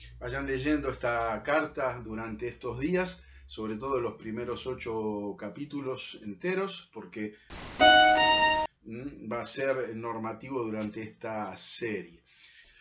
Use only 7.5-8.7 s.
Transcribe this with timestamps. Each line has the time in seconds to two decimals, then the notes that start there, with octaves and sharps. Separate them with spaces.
7.80 D#4 F#5
8.17 A#5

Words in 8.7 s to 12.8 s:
mm, va a ser normativo durante esta serie.